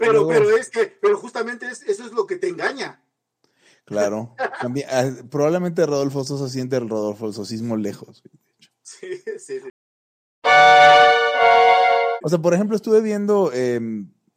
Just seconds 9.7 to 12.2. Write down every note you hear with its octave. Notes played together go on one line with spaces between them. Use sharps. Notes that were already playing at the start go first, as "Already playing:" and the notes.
A#4 D5 F#5
A#4 C#5 F5 F#5